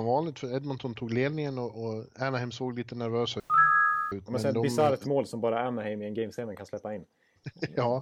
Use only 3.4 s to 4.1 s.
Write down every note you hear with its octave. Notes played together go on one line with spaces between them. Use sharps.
D#6 E6 G#6